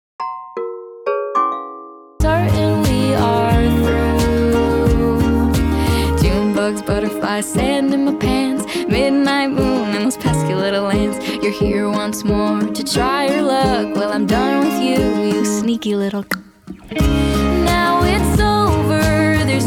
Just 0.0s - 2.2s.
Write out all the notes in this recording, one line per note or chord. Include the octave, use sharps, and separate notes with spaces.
F#5 A#5 C6
F#4 A#4
G#4 B4 C#5 A5
C#4 E4 F#5 G#5 C6 D6
F5